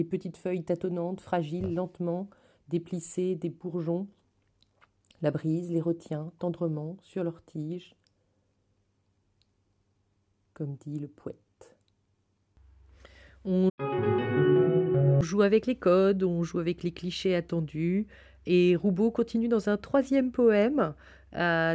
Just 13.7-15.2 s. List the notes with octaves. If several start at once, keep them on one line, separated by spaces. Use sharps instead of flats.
C#3 G#4
F#4
A2
G#4
B2 F#4
D3
E3
C#3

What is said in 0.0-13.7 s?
petites feuilles tâtonnantes, fragiles, lentement, déplissées des bourgeons. La brise les retient tendrement sur leurs tiges, comme dit le poète. On